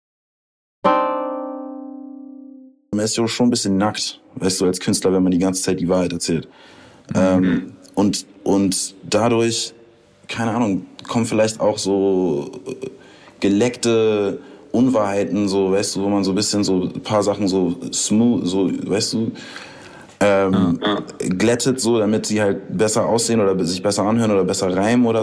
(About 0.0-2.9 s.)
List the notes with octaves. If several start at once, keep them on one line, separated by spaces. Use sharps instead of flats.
C4 D4 D#4